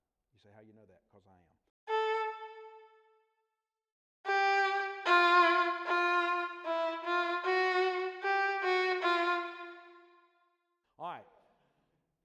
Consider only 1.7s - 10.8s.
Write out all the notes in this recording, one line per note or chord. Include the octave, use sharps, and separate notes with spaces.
A4
G4
F4
F4
E4
F4
F#4
G4
F#4
F4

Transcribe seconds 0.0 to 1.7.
You say, How you know that? Because I am.